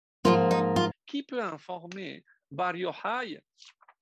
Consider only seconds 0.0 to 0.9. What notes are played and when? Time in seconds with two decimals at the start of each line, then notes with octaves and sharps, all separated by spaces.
0.25 G#2 F3 A#3 F4
0.51 D#4
0.76 F4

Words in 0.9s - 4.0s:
Qui peut informer Bar